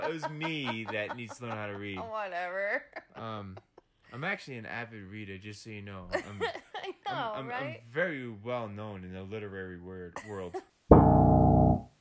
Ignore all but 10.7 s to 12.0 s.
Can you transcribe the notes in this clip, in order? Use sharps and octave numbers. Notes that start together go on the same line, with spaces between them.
B1 F#2 D3 G#3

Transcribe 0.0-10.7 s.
it was me that needs to learn how to read. whatever Um, I'm actually an avid reader, just so you know. I'm, i know I'm, I'm, right I'm very well known in the literary word world.